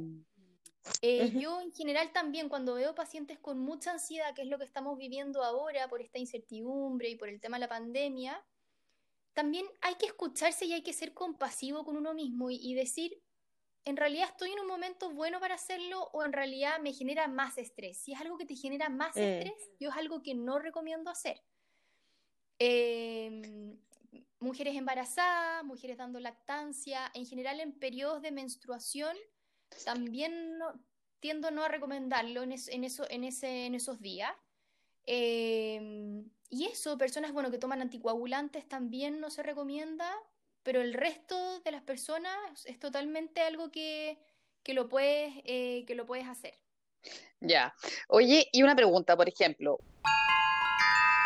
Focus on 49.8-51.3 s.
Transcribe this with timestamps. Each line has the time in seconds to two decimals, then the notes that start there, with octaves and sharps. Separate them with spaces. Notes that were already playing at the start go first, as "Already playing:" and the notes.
50.05 A5 C#6 F6 G#6 D#7 F7
50.29 C6 C7 F7
50.61 B5 F6
50.79 D#6 G6 A6 A#6 C7 D7
50.91 G6 E7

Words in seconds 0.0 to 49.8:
Mm. Eh, yo en general también cuando veo pacientes con mucha ansiedad, que es lo que estamos viviendo ahora por esta incertidumbre y por el tema de la pandemia, también hay que escucharse y hay que ser compasivo con uno mismo y, y decir, en realidad estoy en un momento bueno para hacerlo o en realidad me genera más estrés. Si es algo que te genera más Mm. estrés, yo es algo que no recomiendo hacer. Eh, mujeres embarazadas, mujeres dando lactancia, en general en periodos de menstruación, también no- tiendo no a recomendarlo en, esos días. Eh, y eso, personas bueno, que toman anticoagulantes también no se recomienda, pero el resto de las personas es totalmente algo que, que lo puedes, eh, que lo puedes hacer. Ya. Oye, y una pregunta, por ejemplo,